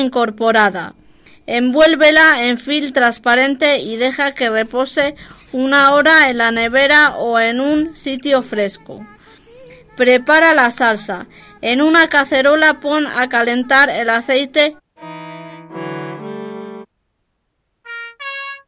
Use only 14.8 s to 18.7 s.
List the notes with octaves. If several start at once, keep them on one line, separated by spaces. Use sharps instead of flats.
E3 D#4 E4
D3 E3 F#3
G3 A3
A#4
C#5